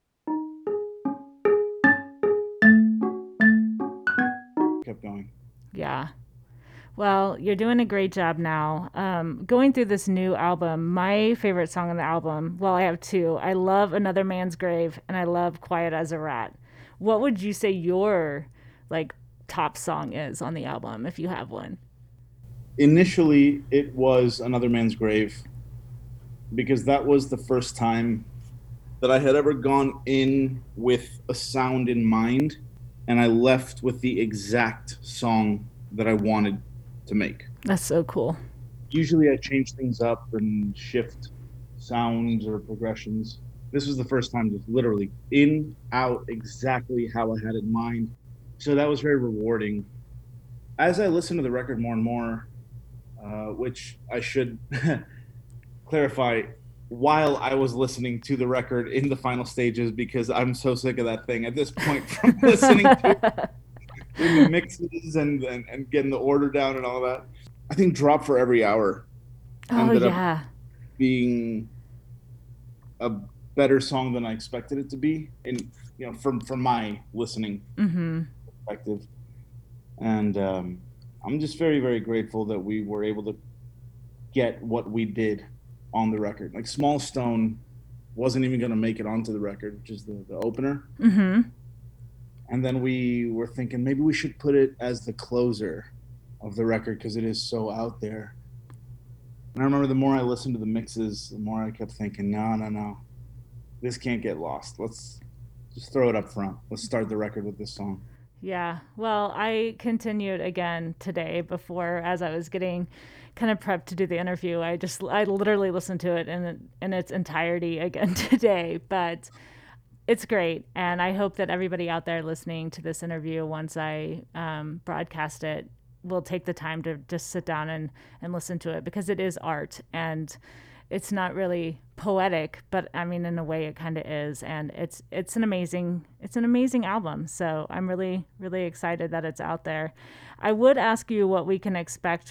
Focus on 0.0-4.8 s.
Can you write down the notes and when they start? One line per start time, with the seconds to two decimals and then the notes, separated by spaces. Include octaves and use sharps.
0.27 D#4
0.67 G#4
1.05 C#4
1.45 G#4
1.84 C#4 A6
2.23 G#4
2.62 A3 A6
3.01 C#4 F#4
3.40 A3 A6
3.80 C#4 F#4
4.07 F#6
4.18 B3 G#6
4.57 D#4 F#4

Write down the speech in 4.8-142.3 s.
kept going. Yeah. Well, you're doing a great job now. Um, going through this new album, my favorite song on the album, well, I have two. I love Another Man's Grave and I love Quiet as a Rat. What would you say your like top song is on the album if you have one? Initially it was another man's grave because that was the first time that I had ever gone in with a sound in mind and I left with the exact song that I wanted to make. That's so cool. Usually I change things up and shift sounds or progressions. This was the first time just literally in out exactly how I had it in mind. So that was very rewarding. As I listened to the record more and more, uh, which I should clarify while I was listening to the record in the final stages because I'm so sick of that thing at this point from listening to doing the mixes and, and, and getting the order down and all that. I think Drop for Every Hour Oh, Ended up- being a better song than I expected it to be in you know from from my listening Mm-hmm. perspective. And um, I'm just very, very grateful that we were able to get what we did on the record. Like Small Stone wasn't even going to make it onto the record, which is the, the opener. Mm-hmm. And then we were thinking maybe we should put it as the closer of the record because it is so out there. And I remember the more I listened to the mixes, the more I kept thinking, no, no, no, this can't get lost. Let's just throw it up front. Let's start the record with this song. Yeah. Well, I continued again today before as I was getting kind of prepped to do the interview. I just I literally listened to it in in its entirety again today, but it's great and I hope that everybody out there listening to this interview once I um, broadcast it will take the time to just sit down and and listen to it because it is art and it's not really poetic, but I mean in a way it kind of is and it's it's an amazing it's an amazing album. So I'm really really excited that it's out there. I would ask you what we can expect